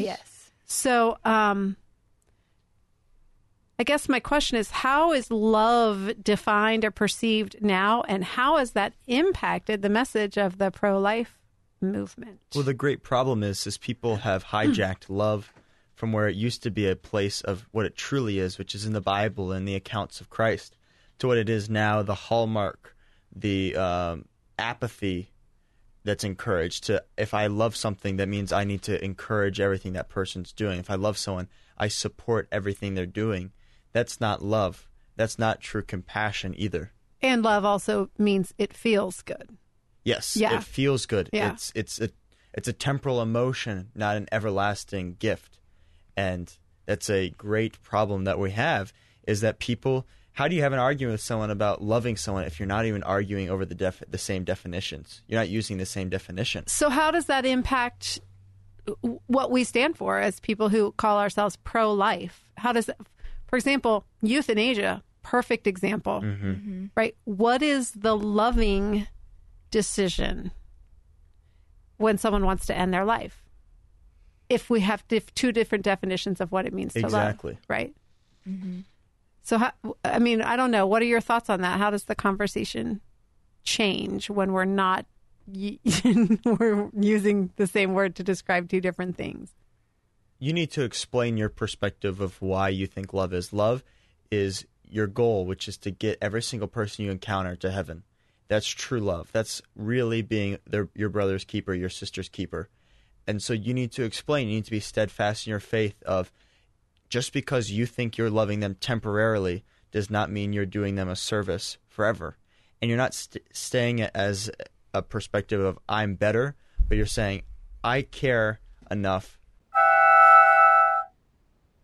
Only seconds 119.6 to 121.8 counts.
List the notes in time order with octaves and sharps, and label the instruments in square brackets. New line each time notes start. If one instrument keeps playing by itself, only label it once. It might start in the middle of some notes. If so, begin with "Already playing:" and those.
[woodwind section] E5 F#5 G5 E6